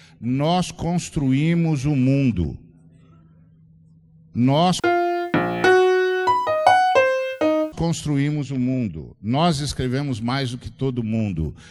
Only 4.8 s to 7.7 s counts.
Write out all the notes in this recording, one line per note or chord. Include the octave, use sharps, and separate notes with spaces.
F4
A#1
F#4
B5
D#5
F#5
C5
D#4